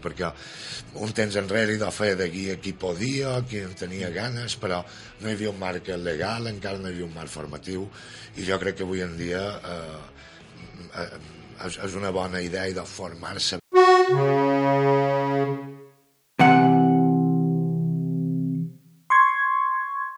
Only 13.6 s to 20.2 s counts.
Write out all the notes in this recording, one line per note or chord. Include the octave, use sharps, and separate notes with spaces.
F#4
C#3
C3 E3 F#5
C6 C#6 G#6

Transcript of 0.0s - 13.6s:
perquè un temps enrere hi feia de guia qui podia, qui en tenia ganes, però no hi havia un marc legal, encara no hi havia un marc formatiu, i jo crec que avui en dia eh, eh, és, és una bona idea de formar-se